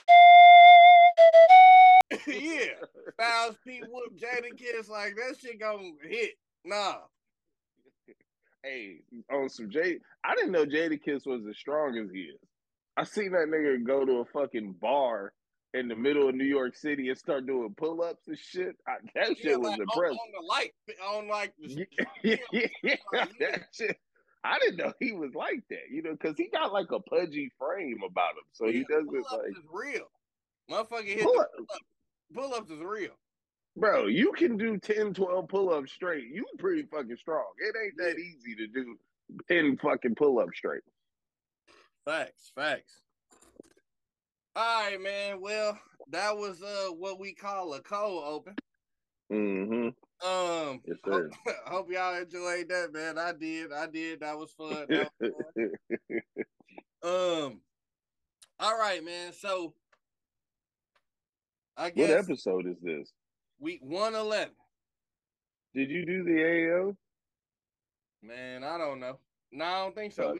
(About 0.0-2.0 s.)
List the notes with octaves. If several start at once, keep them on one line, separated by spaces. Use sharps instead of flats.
F5
E5
E5
F#5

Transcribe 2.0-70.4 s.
yeah, Styles P whoop Jadakiss like that shit gonna hit. Nah, Hey, on some Jay, I didn't know Jadakiss was as strong as he is. I seen that nigga go to a fucking bar in the middle of New York City and start doing pull ups and shit. I, that shit was like impressive. on the light, on like the yeah, yeah, yeah, that shit. I didn't know he was like that, you know, because he got like a pudgy frame about him, so he doesn't pull-ups like. is real. Motherfucker hit Pull up, pull ups is real. bro, you can do 10, 12 pull ups straight. You pretty fucking strong. It ain't that easy to do 10 fucking pull ups straight. Facts, facts. All right, man. Well, that was uh what we call a cold open. Mm-hmm. Um, Yes, sir. hope, hope y'all enjoyed that, man. I did, I did. That was fun. That was fun. Um, all right, man. So I guess what episode is this? week one eleven. Did you do the AO? Man, I don't know. No, I don't think so.